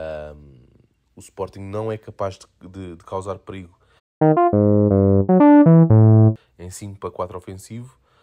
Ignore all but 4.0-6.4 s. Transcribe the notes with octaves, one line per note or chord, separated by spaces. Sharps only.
D#3
F4
G#2
G2
F#3
D4
E3
A2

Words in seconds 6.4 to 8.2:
em 5 para 4 ofensivo.